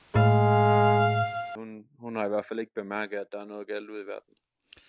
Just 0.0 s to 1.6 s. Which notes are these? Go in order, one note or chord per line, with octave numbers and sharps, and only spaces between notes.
A2 G#3 F5